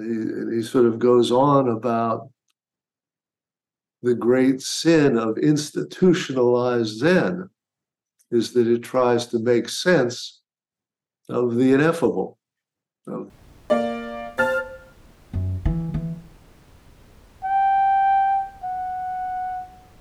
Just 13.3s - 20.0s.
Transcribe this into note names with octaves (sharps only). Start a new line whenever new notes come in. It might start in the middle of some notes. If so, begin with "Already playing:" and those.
A#3 D5
C5 A5 F6 A6
F#2
E3
E3
G5
F#5